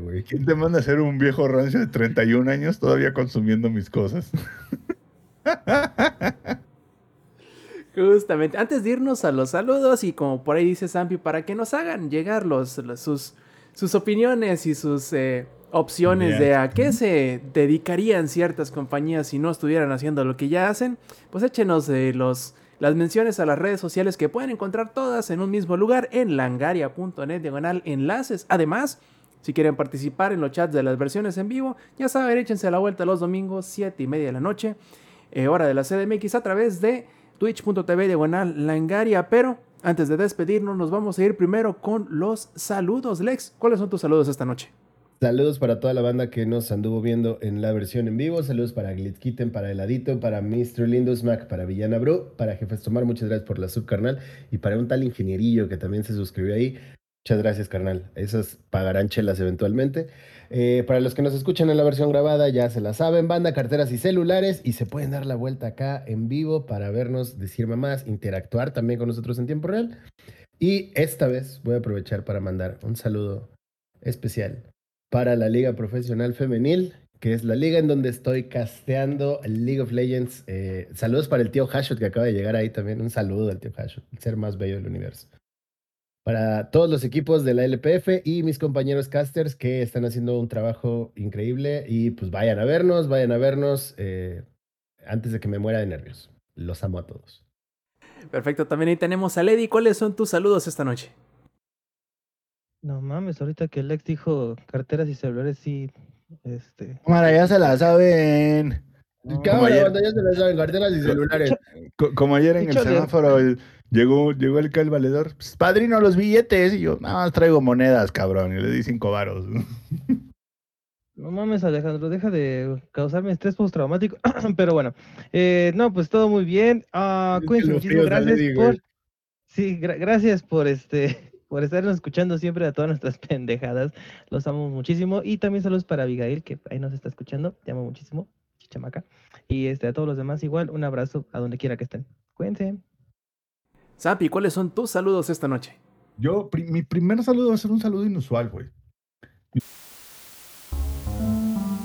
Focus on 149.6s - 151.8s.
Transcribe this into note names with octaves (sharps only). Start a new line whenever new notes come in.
C#2
G#2
A3
G3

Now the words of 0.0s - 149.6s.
güey. ¿Quién te manda a ser un viejo rancio de 31 años todavía consumiendo mis cosas? Justamente, antes de irnos a los saludos y como por ahí dice Zampi, para que nos hagan llegar los, los- sus, sus opiniones y sus eh, opciones de a qué se dedicarían ciertas compañías si no estuvieran haciendo lo que ya hacen, pues échenos eh, los, las menciones a las redes sociales que pueden encontrar todas en un mismo lugar en langaria.net diagonal enlaces. Además, si quieren participar en los chats de las versiones en vivo, ya saben, échense la vuelta los domingos, 7 y media de la noche, eh, hora de la CDMX, a través de twitch.tv diagonal langaria. Pero antes de despedirnos, nos vamos a ir primero con los saludos. Lex, ¿cuáles son tus saludos esta noche? Saludos para toda la banda que nos anduvo viendo en la versión en vivo. Saludos para Glitzkitten, para Heladito, para Mr. Lindus Mac, para Villana Bro, para Jefes Tomar, muchas gracias por la sub, carnal. Y para un tal ingenierillo que también se suscribió ahí. Muchas gracias, carnal. Esas pagarán chelas eventualmente. Eh, para los que nos escuchan en la versión grabada, ya se la saben, banda, carteras y celulares. Y se pueden dar la vuelta acá en vivo para vernos, decir mamás, interactuar también con nosotros en tiempo real. Y esta vez voy a aprovechar para mandar un saludo especial para la Liga Profesional Femenil, que es la liga en donde estoy casteando League of Legends. Eh, saludos para el tío Hashot que acaba de llegar ahí también. Un saludo al tío Hashot, el ser más bello del universo. Para todos los equipos de la LPF y mis compañeros casters que están haciendo un trabajo increíble y pues vayan a vernos, vayan a vernos eh, antes de que me muera de nervios. Los amo a todos. Perfecto, también ahí tenemos a Lady. ¿Cuáles son tus saludos esta noche? No mames, ahorita que Lex dijo carteras y celulares, sí. Este. Cámara, ya se la saben. no, Como ayer. ya se les saben, carteras y celulares. Co- Como ayer en el semáforo el- llegó, llegó el, el valedor. "Pues, padrino, los billetes. Y yo, nada más traigo monedas, cabrón. Y le di cinco varos. No mames, Alejandro, deja de causarme estrés postraumático. Pero bueno, eh, no, pues todo muy bien. Ah, cuídense muchísimo. Gracias por. güey. Sí, gra- gracias por este. Por estarnos escuchando siempre a todas nuestras pendejadas. Los amo muchísimo. Y también saludos para Abigail, que ahí nos está escuchando. Te amo muchísimo, chichamaca. Y este, a todos los demás, igual, un abrazo a donde quiera que estén. Cuídense. Zampi, ¿cuáles son tus saludos esta noche? Yo, pri- mi primer saludo va a ser un saludo inusual, güey. Mi